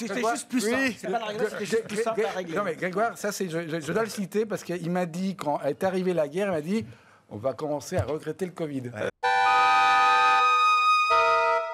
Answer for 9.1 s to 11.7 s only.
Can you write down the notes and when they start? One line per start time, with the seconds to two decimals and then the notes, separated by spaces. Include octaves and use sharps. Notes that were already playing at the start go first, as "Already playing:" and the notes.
9.23 B4 G5 A5
9.47 D#6
11.10 A#4 E5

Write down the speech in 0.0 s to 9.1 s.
C'était juste plus ça. C'est pas la rigolade, c'était juste plus ça à régler. Non, mais Grégoire, ça, je, je, dois le citer parce qu'il m'a dit, quand est arrivée la guerre, il m'a dit on va commencer à regretter le Covid.